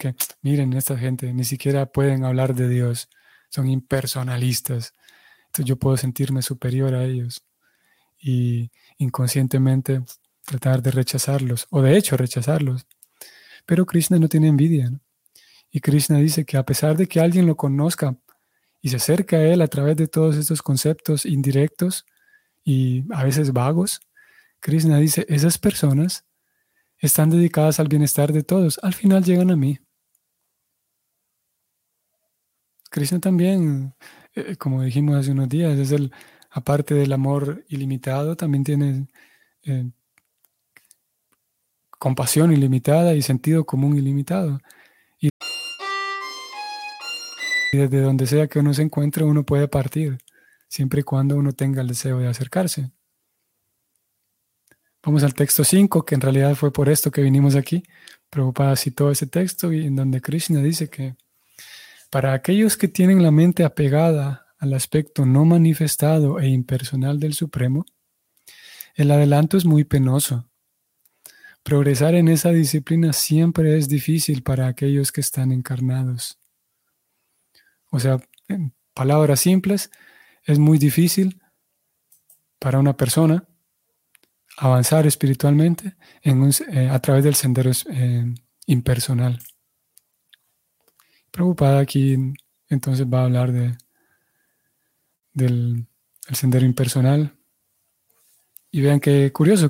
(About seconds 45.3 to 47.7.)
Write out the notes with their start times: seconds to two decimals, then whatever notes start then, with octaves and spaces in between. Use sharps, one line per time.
45.42 F6
45.80 G4
46.22 C6
46.55 G#5
47.02 F6
47.39 B6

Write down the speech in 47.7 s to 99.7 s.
desde donde sea que uno se encuentre, uno puede partir, siempre y cuando uno tenga el deseo de acercarse. Vamos al texto 5, que en realidad fue por esto que vinimos aquí. Prabhupada citó ese texto y en donde Krishna dice que para aquellos que tienen la mente apegada al aspecto no manifestado e impersonal del Supremo, el adelanto es muy penoso. Progresar en esa disciplina siempre es difícil para aquellos que están encarnados. O sea, en palabras simples, es muy difícil para una persona avanzar espiritualmente eh, a través del sendero eh, impersonal. Preocupada aquí entonces va a hablar de, del sendero impersonal. Y vean qué curioso